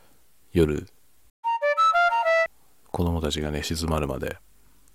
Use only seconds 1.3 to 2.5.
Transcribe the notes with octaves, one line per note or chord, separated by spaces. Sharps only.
A#5
D5
E6
F5
A#5
E5